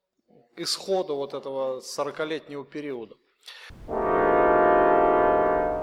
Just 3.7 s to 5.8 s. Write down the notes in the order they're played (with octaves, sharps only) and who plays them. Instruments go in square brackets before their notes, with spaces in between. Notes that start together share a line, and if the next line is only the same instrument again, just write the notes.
[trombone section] A#1 B2 A3 D#4 F4 G4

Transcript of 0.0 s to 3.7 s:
исхода вот этого 40-летнего периода.